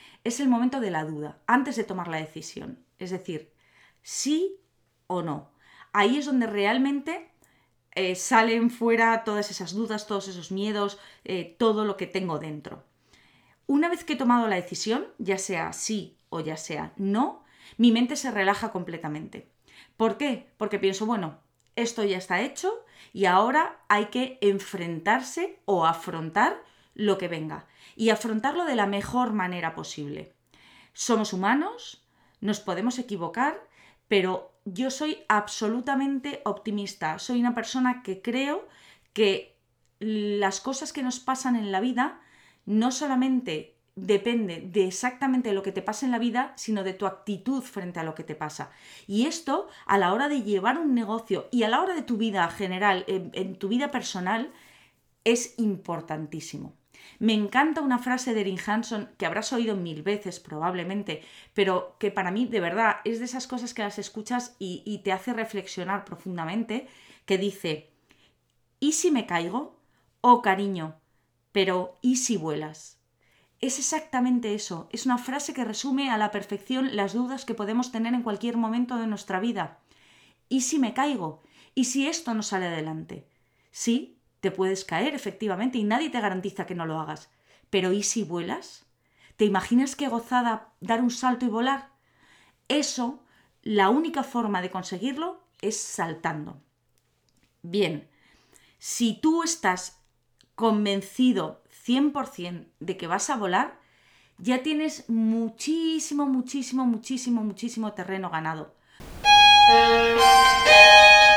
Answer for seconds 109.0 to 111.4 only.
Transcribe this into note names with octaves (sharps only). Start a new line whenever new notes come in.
G#5
A#3
G5 C6
D#5 G#5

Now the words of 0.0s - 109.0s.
es el momento de la duda, antes de tomar la decisión. Es decir, sí o no. Ahí es donde realmente eh, salen fuera todas esas dudas, todos esos miedos, eh, todo lo que tengo dentro. Una vez que he tomado la decisión, ya sea sí o ya sea no, mi mente se relaja completamente. ¿Por qué? Porque pienso, bueno, esto ya está hecho y ahora hay que enfrentarse o afrontar lo que venga y afrontarlo de la mejor manera posible. Somos humanos, nos podemos equivocar, pero yo soy absolutamente optimista. Soy una persona que creo que las cosas que nos pasan en la vida no solamente depende de exactamente lo que te pasa en la vida, sino de tu actitud frente a lo que te pasa. Y esto, a la hora de llevar un negocio y a la hora de tu vida general, en, tu vida personal, es importantísimo. Me encanta una frase de Erin Hanson que habrás oído mil veces probablemente, pero que para mí de verdad es de esas cosas que las escuchas y, te hace reflexionar profundamente, que dice, ¿y si me caigo? Oh cariño, pero ¿y si vuelas? Es exactamente eso, es una frase que resume a la perfección las dudas que podemos tener en cualquier momento de nuestra vida. ¿Y si me caigo? ¿Y si esto no sale adelante? Sí, te puedes caer, efectivamente, y nadie te garantiza que no lo hagas. Pero ¿y si vuelas? ¿Te imaginas qué gozada dar un salto y volar? Eso, la única forma de conseguirlo es saltando. Bien, si tú estás convencido 100% de que vas a volar, ya tienes muchísimo, muchísimo, muchísimo, muchísimo terreno ganado.